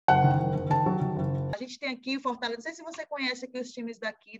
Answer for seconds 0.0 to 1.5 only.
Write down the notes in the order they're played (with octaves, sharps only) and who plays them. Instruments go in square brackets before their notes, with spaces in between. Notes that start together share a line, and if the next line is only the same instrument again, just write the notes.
[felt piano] F#1 F#5
D#3
F#1
D#3
D#3 A5
F#3
D#3
F#1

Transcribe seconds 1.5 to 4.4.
A gente tem aqui o Fortaleza, não sei se você conhece aqui os times daqui,